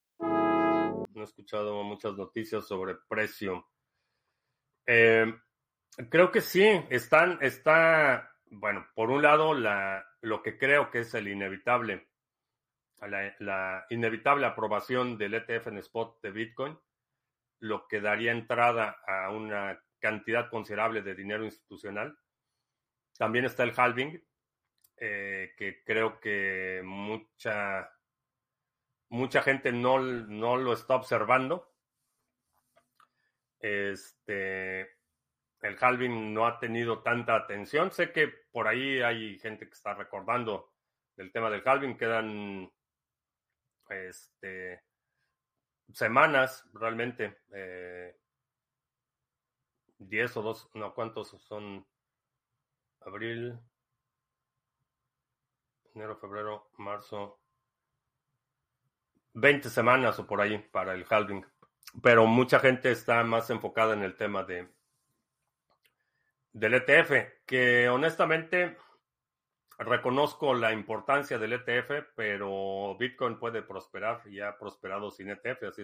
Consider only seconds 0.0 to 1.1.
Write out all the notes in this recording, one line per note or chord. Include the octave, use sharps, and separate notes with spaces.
G#1 G#2 F#3 A3 E4 G#4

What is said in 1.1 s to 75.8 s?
No he escuchado muchas noticias sobre precio. Eh, creo que sí, están, está, bueno, por un lado, la, lo que creo que es el inevitable, la inevitable aprobación del ETF en spot de Bitcoin, lo que daría entrada a una cantidad considerable de dinero institucional. También está el halving, eh, que creo que mucha, mucha gente no, no lo está observando. Este, el halving no ha tenido tanta atención. Sé que por ahí hay gente que está recordando el tema del halving. Quedan este, semanas realmente. Eh, 10 o dos, no, ¿cuántos son? Abril, enero, febrero, marzo. 20 semanas o por ahí para el halving. Pero mucha gente está más enfocada en el tema de del ETF, que honestamente reconozco la importancia del ETF, pero Bitcoin puede prosperar y ha prosperado sin ETF, así